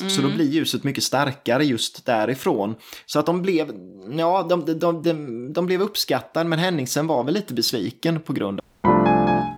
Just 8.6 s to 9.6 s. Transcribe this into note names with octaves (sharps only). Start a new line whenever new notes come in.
C2 C3 F3 A3 D4 B5
G#5
G#5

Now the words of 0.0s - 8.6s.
Mm. Så då mm. blir ljuset mycket starkare just därifrån. Så att de blev, ja, de, de, de, de blev uppskattade men Henningsen var väl lite besviken på grund